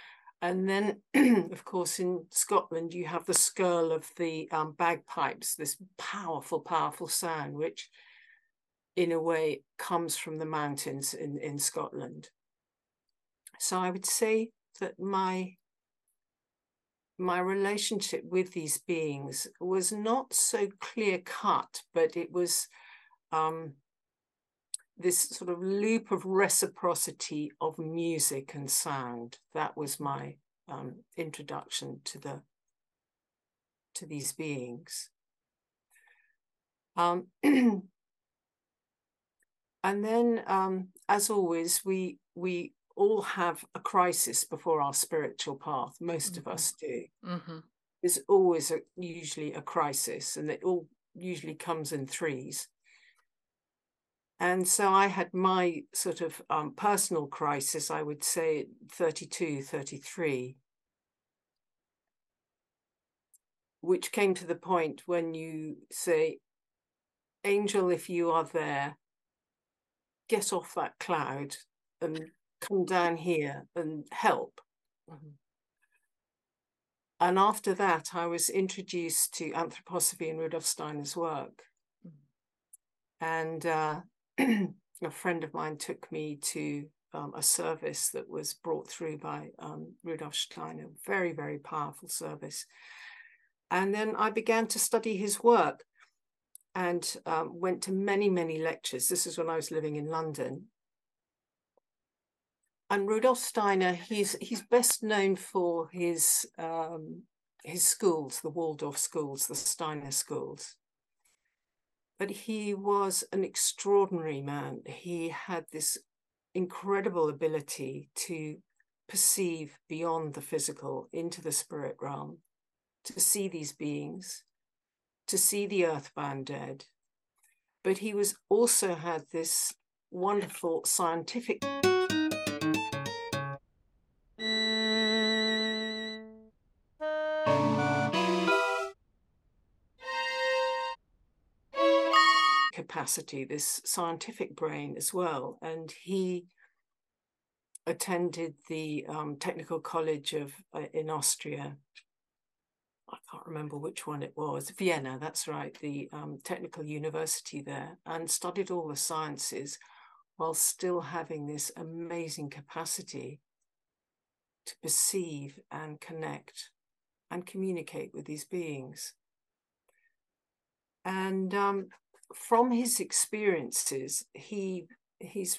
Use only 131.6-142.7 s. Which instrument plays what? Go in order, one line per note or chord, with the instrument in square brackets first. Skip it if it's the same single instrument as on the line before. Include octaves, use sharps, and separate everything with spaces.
[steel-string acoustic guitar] C#4
F#4
D#4
D#5
D3
D#3
A5
C#3
A#4
C#3
[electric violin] A3 B6
[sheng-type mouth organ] D#4
[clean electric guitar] A2 C#3 [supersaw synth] A3 D4 [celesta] D5 A#5 C#6
[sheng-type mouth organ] F#5 D6
[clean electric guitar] F#3 B4 [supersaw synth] E4 F4 [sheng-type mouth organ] D#6
[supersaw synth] G4 E5 [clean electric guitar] B4 [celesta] F6 D#7
[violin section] C5 A#5
E4 C#5
[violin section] C#6 [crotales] D#6 A#6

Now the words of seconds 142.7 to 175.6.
capacity, this scientific brain as well. And he attended the um, Technical College of uh, in Austria. I can't remember which one it was. Vienna, that's right, the um, technical university there, and studied all the sciences while still having this amazing capacity to perceive and connect and communicate with these beings. And um, from his experiences, he he's